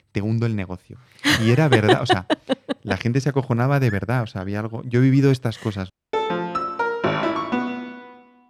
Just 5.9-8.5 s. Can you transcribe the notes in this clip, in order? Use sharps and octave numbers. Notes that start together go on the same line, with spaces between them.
A4
F3
E6
A#4
G#1
E4
C#6
B3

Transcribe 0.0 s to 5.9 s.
te hundo el negocio. Y era verdad, o sea, la gente se acojonaba de verdad, o sea, había algo, yo he vivido estas cosas,